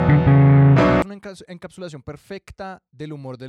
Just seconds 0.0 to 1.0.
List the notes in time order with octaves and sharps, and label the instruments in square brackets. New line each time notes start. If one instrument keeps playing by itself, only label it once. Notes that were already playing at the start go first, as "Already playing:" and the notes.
Already playing: [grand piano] E2 B2 F#3 B3
[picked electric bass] D3
C#3
[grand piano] C2 B2 F#3 B3 D4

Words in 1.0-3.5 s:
una enca- encapsulación perfecta del humor de